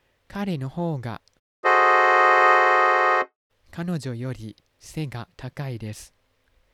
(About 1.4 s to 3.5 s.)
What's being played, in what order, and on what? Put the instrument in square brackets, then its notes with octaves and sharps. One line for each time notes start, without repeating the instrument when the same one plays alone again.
[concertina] F#4 G#4 A4 C5 D#5